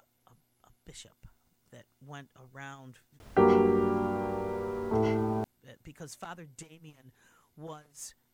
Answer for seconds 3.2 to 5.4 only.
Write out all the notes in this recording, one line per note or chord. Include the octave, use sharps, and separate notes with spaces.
G2 F#3 A#3 G4
A2 A3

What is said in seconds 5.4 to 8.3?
uh, because Father Damien was